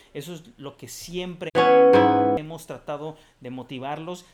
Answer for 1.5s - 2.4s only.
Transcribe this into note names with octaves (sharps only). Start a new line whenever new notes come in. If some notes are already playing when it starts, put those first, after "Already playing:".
E3 B3 C#4
G#2 B3 E4